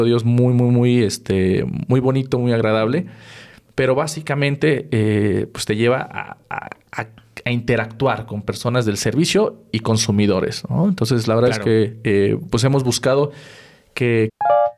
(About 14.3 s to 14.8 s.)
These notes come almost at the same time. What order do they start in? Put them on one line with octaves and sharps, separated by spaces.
G#5 F5 D5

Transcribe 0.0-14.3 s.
Dios, muy, muy, muy, este, muy bonito, muy agradable. Pero básicamente pues te lleva a, a, interactuar con personas del servicio y consumidores. Entonces, la verdad es que pues hemos buscado que